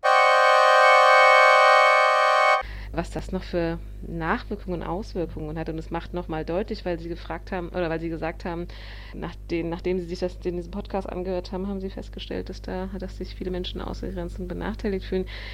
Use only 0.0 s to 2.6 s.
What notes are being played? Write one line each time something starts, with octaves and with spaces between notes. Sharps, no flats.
C5 D5 D#5 F#5 G5 C#6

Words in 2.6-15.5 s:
was das noch für Nachwirkungen Auswirkungen hat. Und es macht nochmal deutlich, weil sie gefragt haben, oder weil sie gesagt haben, nach den, nachdem sie sich das, den, diesen Podcast angehört haben, haben sie festgestellt, dass da, dass sich viele Menschen ausgegrenzt und benachteiligt fühlen.